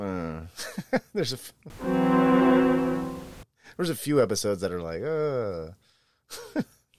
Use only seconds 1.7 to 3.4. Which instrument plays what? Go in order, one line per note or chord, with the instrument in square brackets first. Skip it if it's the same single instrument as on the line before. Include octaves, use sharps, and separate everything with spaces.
[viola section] E3 F#3 C4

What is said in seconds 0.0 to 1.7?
Uh, there's a